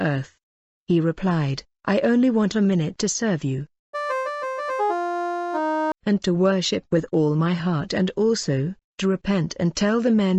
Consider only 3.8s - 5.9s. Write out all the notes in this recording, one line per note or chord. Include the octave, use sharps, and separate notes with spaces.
D5
C5
D5
C5
D5
C5
G#4
F4
D#4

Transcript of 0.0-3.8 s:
earth? He replied, I only want a minute to serve you,